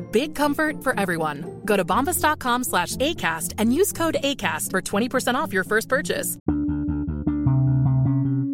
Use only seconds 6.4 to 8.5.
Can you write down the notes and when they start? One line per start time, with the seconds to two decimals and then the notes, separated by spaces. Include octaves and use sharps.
6.48 D2 D4
6.68 D2
6.88 D2
7.07 D2
7.26 D2 D4
7.46 C3
7.66 D2
7.85 C3
8.05 C3 C#4
8.25 C3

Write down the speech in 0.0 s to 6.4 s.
Big comfort for everyone. Go to bombas.com slash ACAST and use code ACAST for 20% off your first purchase.